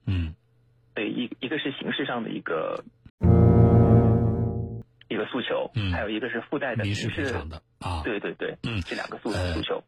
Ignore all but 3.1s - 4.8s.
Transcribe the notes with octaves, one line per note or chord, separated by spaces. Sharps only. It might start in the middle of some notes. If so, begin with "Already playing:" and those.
A1 F2 A#2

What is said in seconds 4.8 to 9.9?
一个诉求，嗯还有一个是附带的民事赔偿的啊。对对对，嗯这两个诉呃诉求。